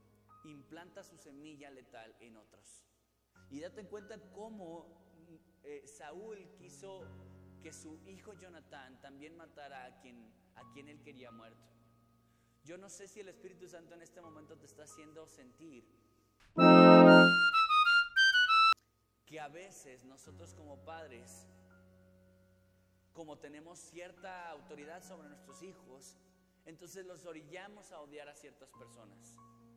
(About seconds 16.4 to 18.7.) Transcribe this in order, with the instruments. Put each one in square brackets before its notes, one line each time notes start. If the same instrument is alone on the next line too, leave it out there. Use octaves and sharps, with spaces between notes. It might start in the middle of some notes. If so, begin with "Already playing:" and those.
[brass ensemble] F3 A3 C4 D#4 [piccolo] E6
[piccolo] F6
E6
D#6
F6
G6
F#6
E6